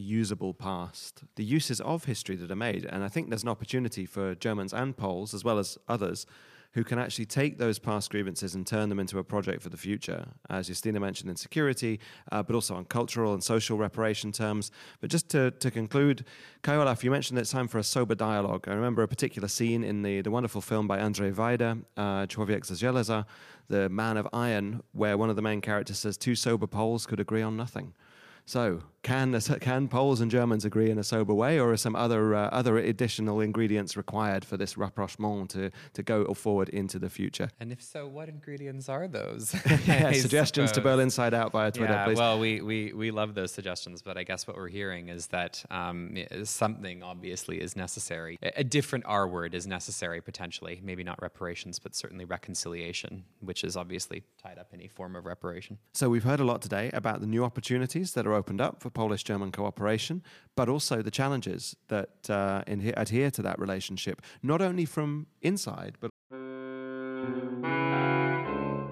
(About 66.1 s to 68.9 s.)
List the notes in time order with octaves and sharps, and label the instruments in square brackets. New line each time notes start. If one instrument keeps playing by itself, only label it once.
[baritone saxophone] C3
[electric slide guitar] B2
[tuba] C#3 [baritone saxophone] E3
[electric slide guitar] F#4 F5 G5
[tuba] C#2 [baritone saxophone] D3 [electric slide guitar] C5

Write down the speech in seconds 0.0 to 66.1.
usable past." The uses of history that are made, and I think there's an opportunity for Germans and Poles as well as others who can actually take those past grievances and turn them into a project for the future, as Justyna mentioned in security, uh, but also on cultural and social reparation terms. But just to, to conclude, Kai Olaf, you mentioned it's time for a sober dialogue. I remember a particular scene in the, the wonderful film by Andrzej Wajda, uh, Człowiek z Żelaza, The Man of Iron, where one of the main characters says two sober Poles could agree on nothing. So, can can Poles and Germans agree in a sober way, or are some other uh, other additional ingredients required for this rapprochement to to go forward into the future? And if so, what ingredients are those? yeah, suggestions suppose. to Berlin Inside Out via Twitter, yeah, please. Well, we, we we love those suggestions, but I guess what we're hearing is that um, something obviously is necessary. A different R word is necessary potentially, maybe not reparations, but certainly reconciliation, which is obviously tied up in a form of reparation. So we've heard a lot today about the new opportunities that are opened up for Polish German cooperation, but also the challenges that uh, adhere to that relationship, not only from inside, but